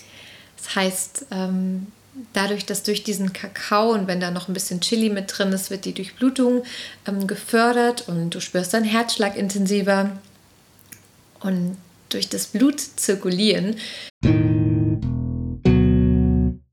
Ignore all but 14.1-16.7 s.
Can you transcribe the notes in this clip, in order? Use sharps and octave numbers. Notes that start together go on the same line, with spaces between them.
E1 A2 D#3
E1
D2 B2 F#3